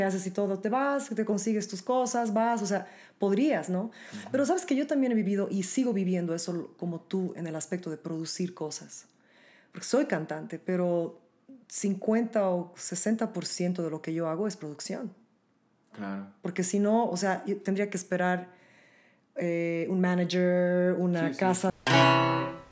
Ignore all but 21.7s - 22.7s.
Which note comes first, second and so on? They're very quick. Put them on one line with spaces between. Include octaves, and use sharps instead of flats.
C3 E3 C#4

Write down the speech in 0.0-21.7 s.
haces y todo, te vas, te consigues tus cosas, vas, o sea, podrías, ¿no? Pero sabes que yo también he vivido y sigo viviendo eso como tú en el aspecto de producir cosas. Porque soy cantante, pero 50 o 60% de lo que yo hago es producción. Claro. Porque si no, o sea, yo tendría que esperar eh, un manager, una Sí, sí, casa